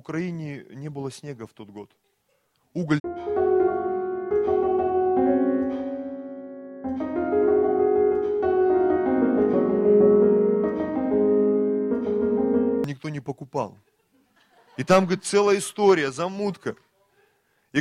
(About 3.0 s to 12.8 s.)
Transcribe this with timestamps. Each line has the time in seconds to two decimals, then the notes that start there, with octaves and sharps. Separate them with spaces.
3.04 F4
3.26 G#4
3.36 F#4
3.60 F4
3.67 F#4
4.31 G#4
4.47 F#4
4.63 F#4
4.79 F#4
5.17 C4
5.26 C#4
6.84 C4
7.00 D#4
7.16 F4
7.32 G#4
7.42 F4
7.47 F#4
7.63 F#4
7.79 G#4
7.95 G#4
8.11 G#4
8.43 F#4
8.70 D#4
8.74 F4
8.90 D#4
9.06 C4
9.22 A#3
9.37 G#3
9.53 F#3
9.69 G#3
9.85 G#3
10.00 F#3
10.22 A#3
10.64 D#4
10.80 D#4
10.95 C4
11.11 G#3
11.91 A#3
12.06 G#3
12.22 A#3
12.37 C4
12.54 A#3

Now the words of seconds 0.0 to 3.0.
Украине не было снега в тот год. Уголь